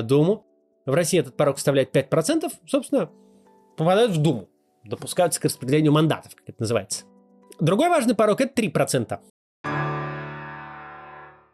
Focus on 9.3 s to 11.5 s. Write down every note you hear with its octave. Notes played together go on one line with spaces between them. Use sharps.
D2 A2 D3 D6 G#6